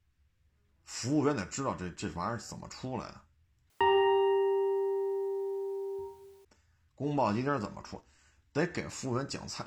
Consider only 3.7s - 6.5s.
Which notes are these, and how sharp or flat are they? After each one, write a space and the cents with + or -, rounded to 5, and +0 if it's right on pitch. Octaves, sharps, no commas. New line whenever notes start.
G4 +0 A#5 +0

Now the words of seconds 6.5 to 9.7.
宫保鸡丁怎么出，得给服务员讲菜。